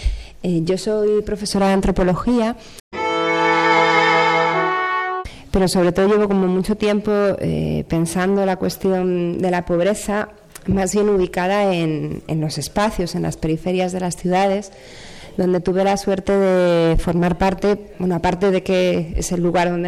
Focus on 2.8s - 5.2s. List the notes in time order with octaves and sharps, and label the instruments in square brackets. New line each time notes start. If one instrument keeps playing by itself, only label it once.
[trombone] E3 [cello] A4
[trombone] F#4